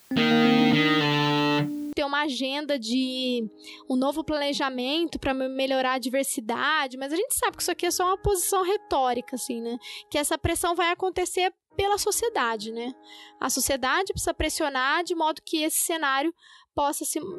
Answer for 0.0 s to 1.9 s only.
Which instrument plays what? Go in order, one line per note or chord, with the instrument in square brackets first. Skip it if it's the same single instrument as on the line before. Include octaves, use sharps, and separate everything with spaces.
[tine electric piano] C4
[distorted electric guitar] D#3 [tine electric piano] A#3
[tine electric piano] A#3
C4
D4
[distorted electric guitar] D#3 [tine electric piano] D4
[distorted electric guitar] D3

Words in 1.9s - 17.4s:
ter uma agenda de um novo planejamento para melhorar a diversidade, mas a gente sabe que isso aqui é só uma posição retórica, assim, né? Que essa pressão vai acontecer pela sociedade, né? A sociedade precisa pressionar de modo que esse cenário possa se,